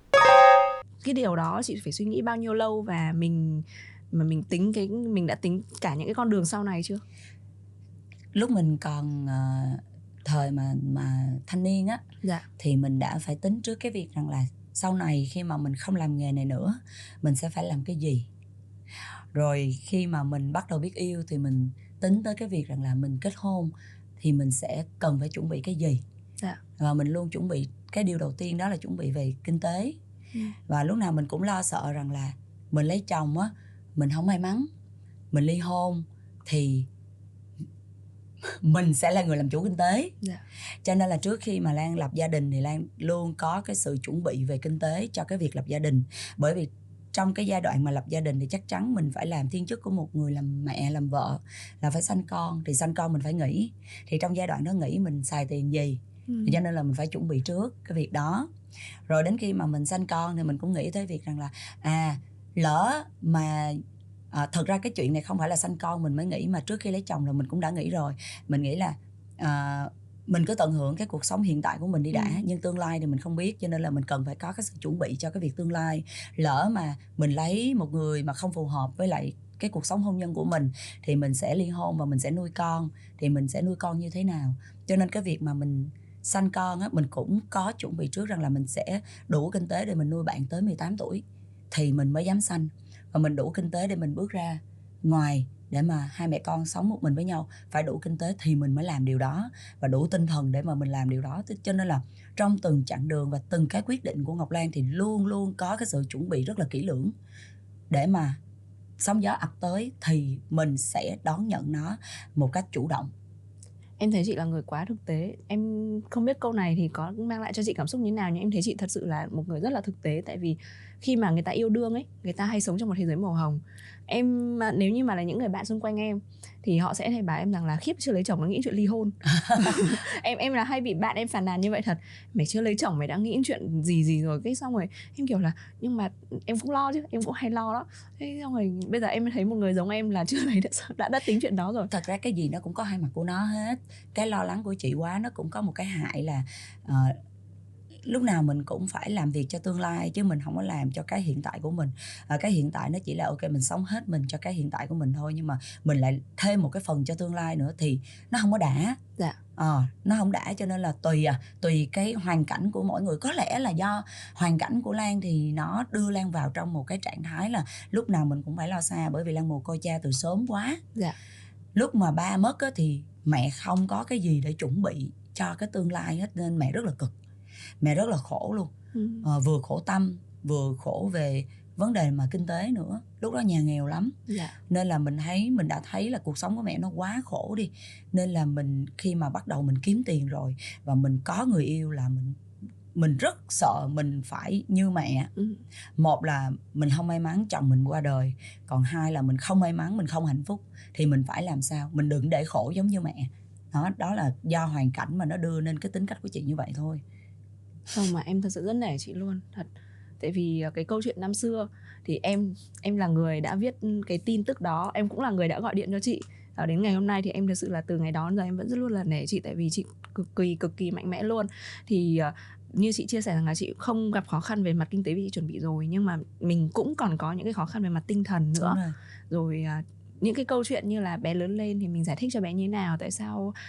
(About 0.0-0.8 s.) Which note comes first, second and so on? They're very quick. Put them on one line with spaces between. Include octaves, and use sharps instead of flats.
C#5 D#6 A#5 C5 G5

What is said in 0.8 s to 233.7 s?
cái điều đó chị phải suy nghĩ bao nhiêu lâu và mình mà mình tính cái mình đã tính cả những cái con đường sau này chưa? Lúc mình còn ờ, thời mà mà thanh niên á dạ. thì mình đã phải tính trước cái việc rằng là sau này khi mà mình không làm nghề này nữa mình sẽ phải làm cái gì. Rồi khi mà mình bắt đầu biết yêu thì mình tính tới cái việc rằng là mình kết hôn thì mình sẽ cần phải chuẩn bị cái gì. Dạ. Và mình luôn chuẩn bị cái điều đầu tiên đó là chuẩn bị về kinh tế. Ừ. và lúc nào mình cũng lo sợ rằng là mình lấy chồng á mình không may mắn mình ly hôn thì mình sẽ là người làm chủ kinh tế. Dạ. Cho nên là trước khi mà lan lập gia đình thì lan luôn có cái sự chuẩn bị về kinh tế cho cái việc lập gia đình. Bởi vì trong cái giai đoạn mà lập gia đình thì chắc chắn mình phải làm thiên chức của một người làm mẹ làm vợ là phải sanh con. Thì sanh con mình phải nghỉ. Thì trong giai đoạn đó nghỉ mình xài tiền gì? Ừ. cho nên là mình phải chuẩn bị trước cái việc đó. Rồi đến khi mà mình sanh con thì mình cũng nghĩ tới việc rằng là à lỡ mà à, thật ra cái chuyện này không phải là sanh con mình mới nghĩ mà trước khi lấy chồng là mình cũng đã nghĩ rồi. Mình nghĩ là à, mình cứ tận hưởng cái cuộc sống hiện tại của mình đi đã Ừ. nhưng tương lai thì mình không biết cho nên là mình cần phải có cái sự chuẩn bị cho cái việc tương lai. Lỡ mà mình lấy một người mà không phù hợp với lại cái cuộc sống hôn nhân của mình thì mình sẽ ly hôn và mình sẽ nuôi con thì mình sẽ nuôi con như thế nào. Cho nên cái việc mà mình sanh con á mình cũng có chuẩn bị trước rằng là mình sẽ đủ kinh tế để mình nuôi bạn tới 18 tuổi thì mình mới dám sanh và mình đủ kinh tế để mình bước ra ngoài để mà hai mẹ con sống một mình với nhau. Phải đủ kinh tế thì mình mới làm điều đó. Và đủ tinh thần để mà mình làm điều đó. Thế cho nên là trong từng chặng đường và từng cái quyết định của Ngọc Lan thì luôn luôn có cái sự chuẩn bị rất là kỹ lưỡng. Để mà sóng gió ập tới thì mình sẽ đón nhận nó một cách chủ động em thấy chị là người quá thực tế. Em không biết câu này thì có mang lại cho chị cảm xúc như nào, nhưng em thấy chị thật sự là một người rất là thực tế. Tại vì khi mà người ta yêu đương ấy, người ta hay sống trong một thế giới màu hồng. Em nếu như mà là những người bạn xung quanh em thì họ sẽ hay bảo em rằng là khiếp chưa lấy chồng nó nghĩ chuyện ly hôn. Em em là hay bị bạn em phàn nàn như vậy thật. Mày chưa lấy chồng mày đã nghĩ chuyện gì gì rồi? Cái xong rồi em kiểu là nhưng mà em cũng lo chứ em cũng hay lo đó. Thế xong rồi bây giờ em thấy một người giống em là chưa lấy đã đã, đã tính chuyện đó rồi. Thật ra cái gì nó cũng có hai mặt của nó hết. Cái lo lắng của chị quá nó cũng có một cái hại là ờ, lúc nào mình cũng phải làm việc cho tương lai chứ mình không có làm cho cái hiện tại của mình. Ờ, cái hiện tại nó chỉ là ok mình sống hết mình cho cái hiện tại của mình thôi nhưng mà mình lại thêm một cái phần cho tương lai nữa thì nó không có đã. Dạ. ờ nó không đã cho nên là tùy à tùy cái hoàn cảnh của mỗi người. Có lẽ là do hoàn cảnh của lan thì nó đưa lan vào trong một cái trạng thái là lúc nào mình cũng phải lo xa bởi vì lan mồ côi cha từ sớm quá. Dạ. lúc mà ba mất á, thì mẹ không có cái gì để chuẩn bị cho cái tương lai hết nên mẹ rất là cực mẹ rất là khổ luôn. Ừ. Ờ, vừa khổ tâm vừa khổ về vấn đề mà kinh tế nữa. Lúc đó nhà nghèo lắm. Dạ. Nên là mình thấy mình đã thấy là cuộc sống của mẹ nó quá khổ đi. Nên là mình khi mà bắt đầu mình kiếm tiền rồi và mình có người yêu là mình mình rất sợ mình phải như mẹ. Ừ. một là mình không may mắn chồng mình qua đời. Còn hai là mình không may mắn mình không hạnh phúc. Thì mình phải làm sao? Mình đừng để khổ giống như mẹ. Đó đó là do hoàn cảnh mà nó đưa nên cái tính cách của chị như vậy thôi không mà em thật sự rất nể chị luôn thật. Tại vì à, cái câu chuyện năm xưa thì em em là người đã viết cái tin tức đó em cũng là người đã gọi điện cho chị. Và đến ngày hôm nay thì em thật sự là từ ngày đó đến giờ em vẫn rất luôn là nể chị tại vì chị cực kỳ cực kỳ mạnh mẽ luôn. Thì à, như chị chia sẻ rằng là chị không gặp khó khăn về mặt kinh tế vì chị chuẩn bị rồi nhưng mà mình cũng còn có những cái khó khăn về mặt tinh thần nữa. Rồi. rồi à, những cái câu chuyện như là bé lớn lên thì mình giải thích cho bé như thế nào tại sao